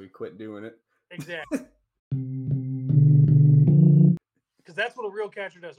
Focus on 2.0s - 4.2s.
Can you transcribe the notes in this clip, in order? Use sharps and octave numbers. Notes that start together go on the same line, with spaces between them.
C3
C3
B2 D3
B2 D3
D3 F3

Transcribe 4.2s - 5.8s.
Because that's what a real catcher does.